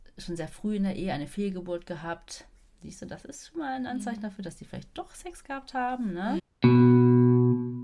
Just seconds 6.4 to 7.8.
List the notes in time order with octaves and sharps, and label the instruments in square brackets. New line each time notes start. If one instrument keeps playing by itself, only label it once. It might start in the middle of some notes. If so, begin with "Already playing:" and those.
[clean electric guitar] B2